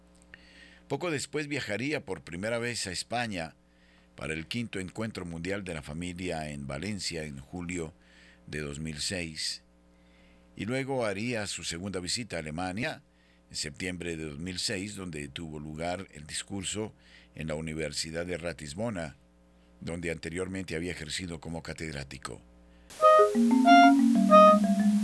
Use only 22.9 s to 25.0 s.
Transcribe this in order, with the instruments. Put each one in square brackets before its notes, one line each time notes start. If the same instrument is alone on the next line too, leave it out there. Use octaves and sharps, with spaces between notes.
[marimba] C5 [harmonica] D#5
[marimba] G#4
A#3
C4
[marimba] C#4 [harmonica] F5
[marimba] C#4
A#3
G3
[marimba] G3 [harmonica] D#5
[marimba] G#3
G3
G#3